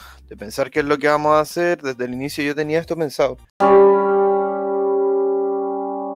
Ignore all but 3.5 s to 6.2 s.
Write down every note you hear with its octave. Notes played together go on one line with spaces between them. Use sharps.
G3 C#4